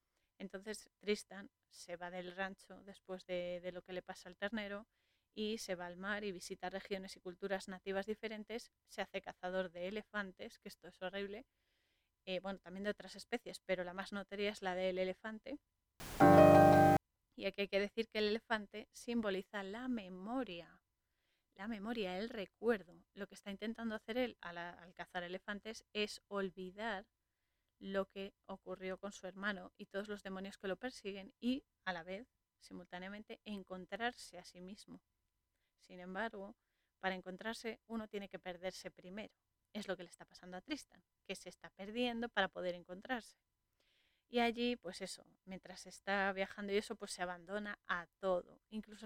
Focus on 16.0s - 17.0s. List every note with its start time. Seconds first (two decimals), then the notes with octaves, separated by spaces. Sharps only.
16.20 G2 D3 F3 G5
16.38 D#5
16.55 G5
16.72 G5